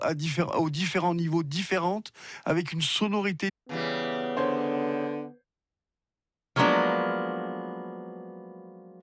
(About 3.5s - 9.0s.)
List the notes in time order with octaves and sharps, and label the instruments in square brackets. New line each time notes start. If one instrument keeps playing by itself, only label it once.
[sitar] C#3 E3 G3 [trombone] B3
[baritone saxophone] D3 [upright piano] C5 C#5
[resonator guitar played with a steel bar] F3 F#3 G#3 A#3 B3 D4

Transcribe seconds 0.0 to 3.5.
à diffé- aux différents niveaux différentes, avec une sonorité